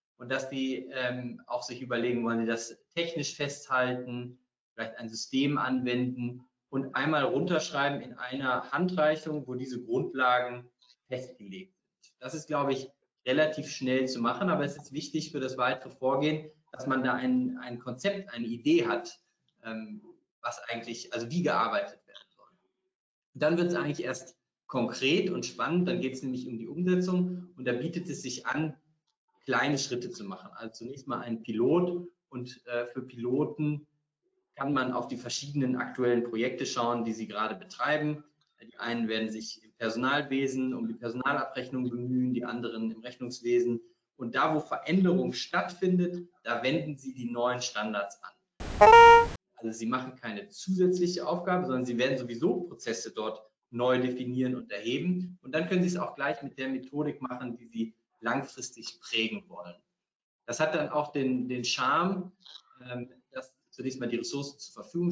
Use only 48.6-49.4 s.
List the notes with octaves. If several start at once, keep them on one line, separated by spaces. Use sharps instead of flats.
G#3
A4
A#4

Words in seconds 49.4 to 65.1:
Also sie machen keine zusätzliche Aufgabe, sondern sie werden sowieso Prozesse dort neu definieren und erheben. Und dann können sie es auch gleich mit der Methodik machen, die sie langfristig prägen wollen. Das hat dann auch den, den Charme, ähm, dass zunächst mal die Ressourcen zur Verfügung